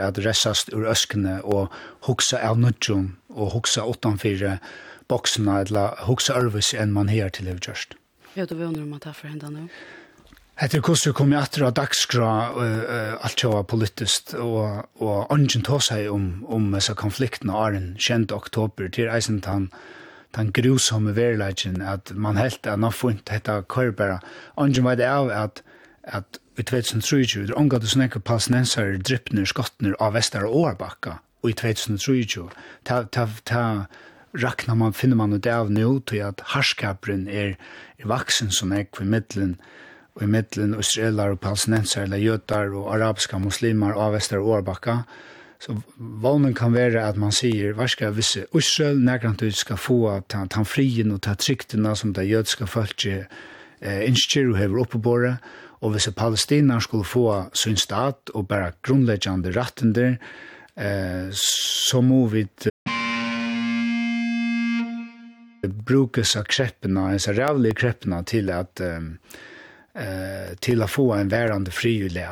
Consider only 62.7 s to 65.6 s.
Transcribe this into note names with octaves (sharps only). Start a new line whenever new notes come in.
A#3 C6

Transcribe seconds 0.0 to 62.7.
at ressast ur øskene og hoksa av nødjon og hoksa åttanfire boksene eller hoksa ørvis enn man her til det gjørst. Ja, du vil om at det er for hendene nå? Etter hvordan kom jeg etter av dagskra uh, uh, alt jo var politisk og, og ånden tog seg om, om disse konfliktene av den 20. oktober til eisen til han den grusomme verleggen at man helt er nå funnet dette kørbæra. Ånden var det av at at i 2023 er omgått det snakke palestinensere dryppner skottner av Vestar og Årbakka, og i 2023 ta, ta, ta rakna man finner man det av nu til at harskaperen er, er vaksen som er i middelen og i middelen israeler og palestinenser eller jøtar og arabiska muslimer av Vestar og Årbakka Så vånen kan være at man sier, hva skal hvis Israel, nærkant ut skal få ta, ta frien og ta tryktene som det jødiske folket eh, innskjer og hever oppebåret, og hvis palestina skulle få sin stat og bare grunnleggjande rattender, eh, så må vi